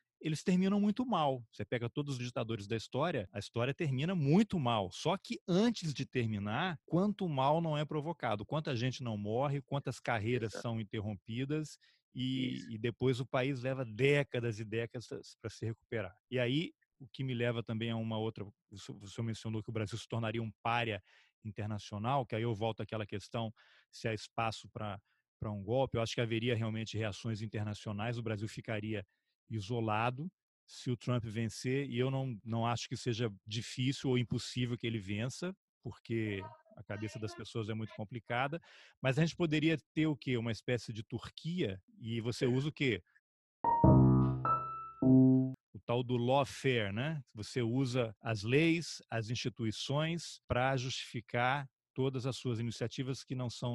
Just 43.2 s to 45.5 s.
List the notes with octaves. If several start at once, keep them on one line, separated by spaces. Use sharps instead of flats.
A#5
C2
E6
C3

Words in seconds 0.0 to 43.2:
eles terminam muito mal. Você pega todos os ditadores da história, a história termina muito mal. Só que antes de terminar, quanto mal não é provocado, quanta gente não morre, quantas carreiras são interrompidas e, e depois o país leva décadas e décadas para se recuperar. E aí, o que me leva também a uma outra. O senhor mencionou que o Brasil se tornaria um párea internacional, que aí eu volto àquela questão se há espaço para um golpe. Eu acho que haveria realmente reações internacionais. O Brasil ficaria isolado se o Trump vencer, e eu não, não acho que seja difícil ou impossível que ele vença, porque a cabeça das pessoas é muito complicada, mas a gente poderia ter o quê? Uma espécie de Turquia, e você usa o quê?